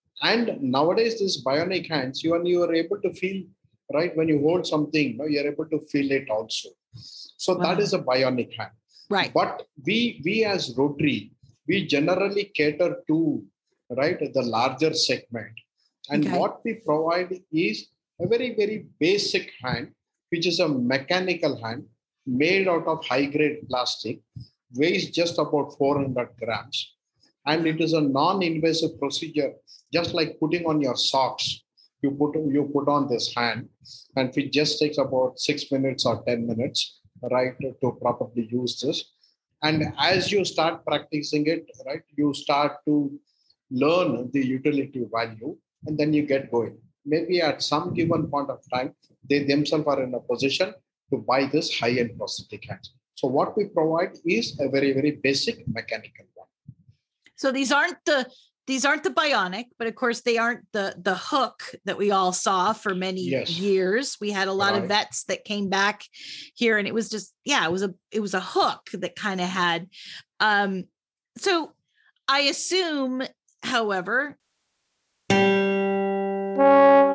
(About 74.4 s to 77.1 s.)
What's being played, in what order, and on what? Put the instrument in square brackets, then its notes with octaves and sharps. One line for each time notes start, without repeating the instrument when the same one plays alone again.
[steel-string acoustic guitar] G3
[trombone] C#4